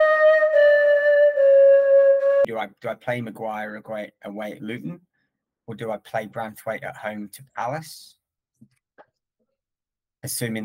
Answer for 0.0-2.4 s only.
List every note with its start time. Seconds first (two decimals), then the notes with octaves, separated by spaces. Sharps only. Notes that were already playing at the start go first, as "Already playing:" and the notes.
Already playing: D#5
0.53 D5
1.36 C#5
2.20 C#5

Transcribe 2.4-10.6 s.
do I do I play Maguire away, away at Luton, or do I play Branthwaite at home to Palace? Assuming